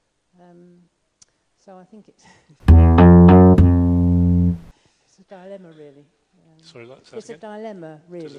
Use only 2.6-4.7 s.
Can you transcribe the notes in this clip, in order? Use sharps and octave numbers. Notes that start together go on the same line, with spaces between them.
E2
F2
F#2
F2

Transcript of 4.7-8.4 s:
it's a dilemma, really. Um, Sorry, that's It's again? a dilemma, really.